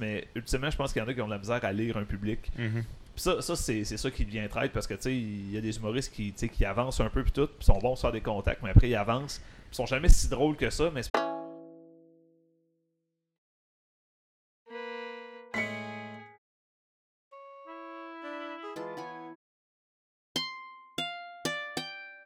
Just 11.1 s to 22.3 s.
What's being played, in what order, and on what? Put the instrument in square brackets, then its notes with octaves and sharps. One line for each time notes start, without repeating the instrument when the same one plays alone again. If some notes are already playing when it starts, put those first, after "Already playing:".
[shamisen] E3 C#4
[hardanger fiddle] A#3 B4
[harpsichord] A2 G#3 [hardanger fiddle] G#4 [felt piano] B6 C#7
[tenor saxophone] C#5
[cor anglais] E4
[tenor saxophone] D4
G#4
[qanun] E3 F4 A5 [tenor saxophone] G#3
[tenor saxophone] B3 [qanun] E4 C#5 G#5
[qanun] C6
F5
D5
G5